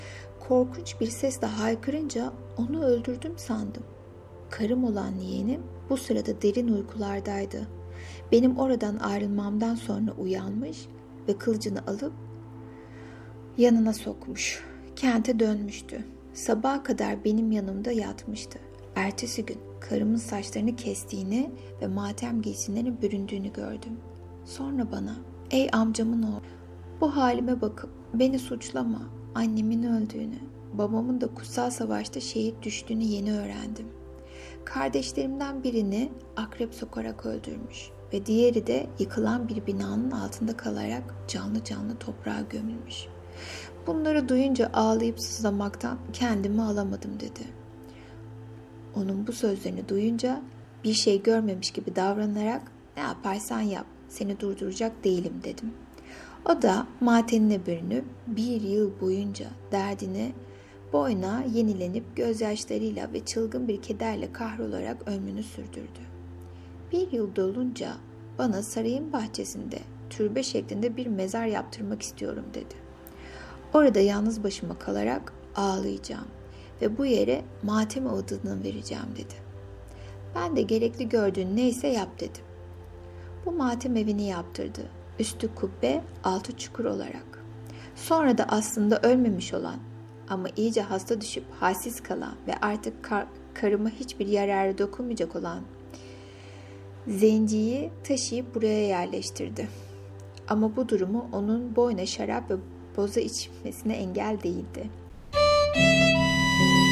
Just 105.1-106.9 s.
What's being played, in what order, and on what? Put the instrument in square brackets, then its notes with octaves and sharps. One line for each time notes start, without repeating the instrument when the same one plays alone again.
[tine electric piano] E2 [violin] D5
[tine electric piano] D3 F#3 C4 [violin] E5
[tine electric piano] E2 [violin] B5
[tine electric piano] D3 F#3 C4